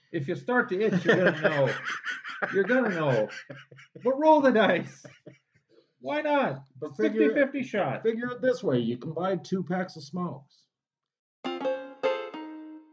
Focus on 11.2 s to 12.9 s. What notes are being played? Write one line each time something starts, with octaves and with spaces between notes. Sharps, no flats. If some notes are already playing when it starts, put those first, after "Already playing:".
C4 F4
C#4 C5
F4 G#4 A4 C5
D#4